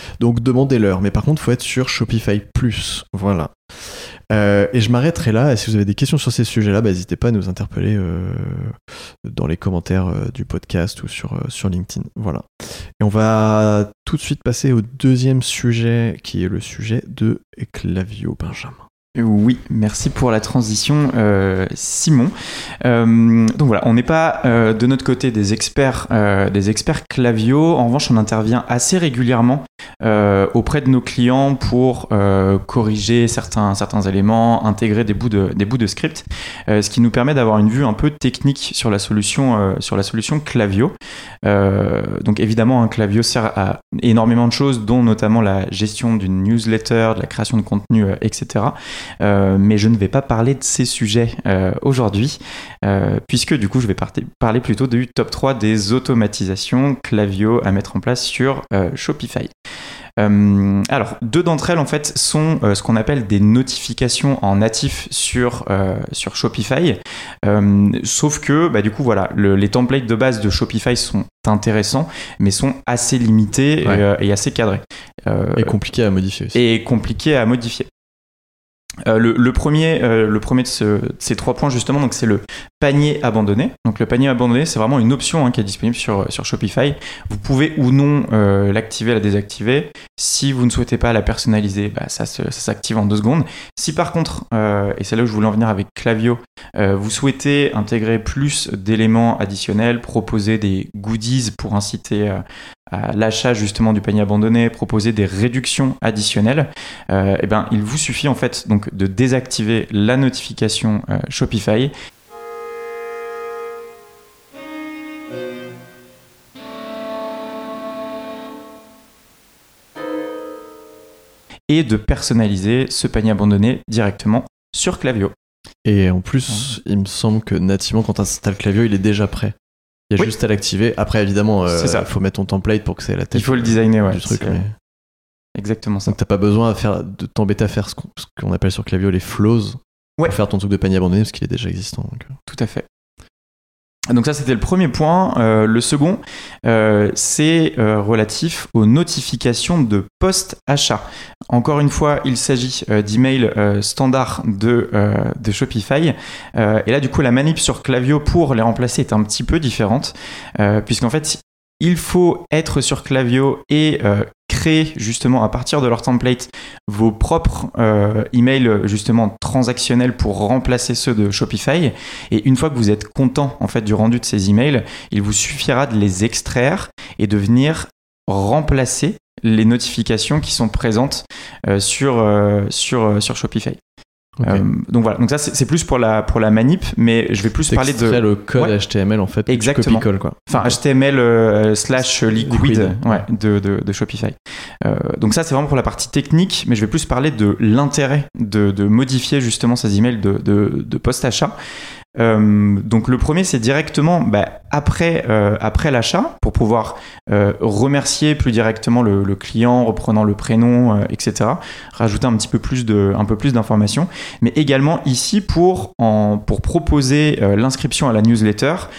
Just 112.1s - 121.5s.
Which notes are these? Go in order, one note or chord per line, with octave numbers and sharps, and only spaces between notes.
A#3 F4 G#4
C#4 D#4
B2 F3 C5
A3 C4 D4
A#3 D#4 A4 B4 C5